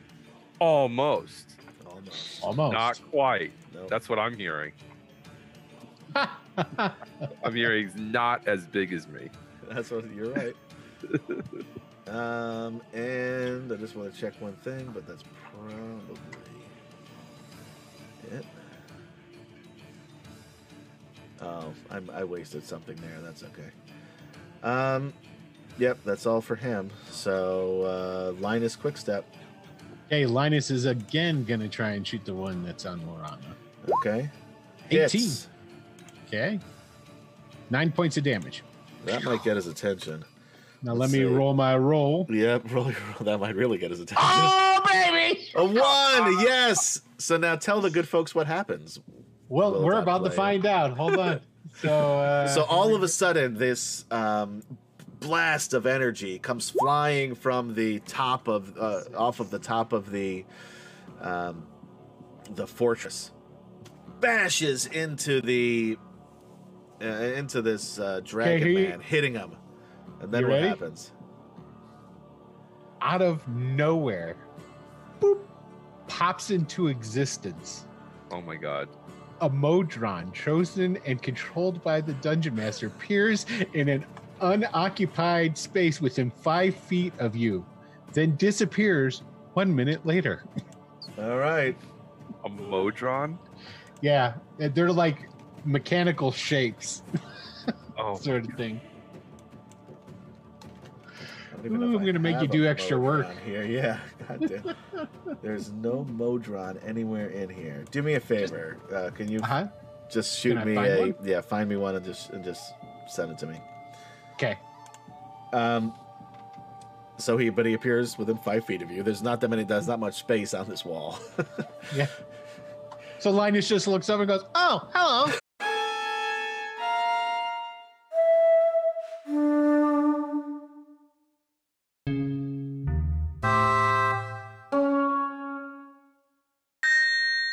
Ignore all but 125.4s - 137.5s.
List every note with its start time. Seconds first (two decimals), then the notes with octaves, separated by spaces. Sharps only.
125.60 A4 G#5
126.77 F5 A#5
128.13 E5
129.26 D4
132.07 C#3
132.87 D#2
133.43 A2 G4 C5 E5
134.72 C#4
136.83 G6 A#6